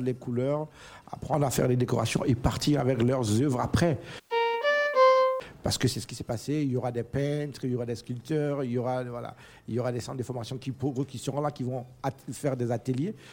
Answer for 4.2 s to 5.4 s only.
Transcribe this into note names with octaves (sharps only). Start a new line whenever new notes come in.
A#4
D5
C5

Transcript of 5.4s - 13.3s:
Parce que c'est ce qui s'est passé, il y aura des peintres, il y aura des sculpteurs, il y aura, voilà, il y aura des centres de formation qui, qui seront là, qui vont faire des ateliers.